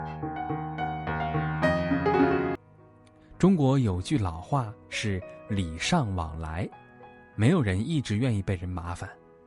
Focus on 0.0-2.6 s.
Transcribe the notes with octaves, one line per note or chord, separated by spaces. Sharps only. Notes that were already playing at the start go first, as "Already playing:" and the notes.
Already playing: D#2 G#5
D#3
F#5
D#3
D#2 F#5
D#2
F5
D#3
F2 D#5
C#3
G#4
F#4
C#3 F4
F#4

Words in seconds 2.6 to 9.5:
中国有句老话是“礼尚往来”，没有人一直愿意被人麻烦，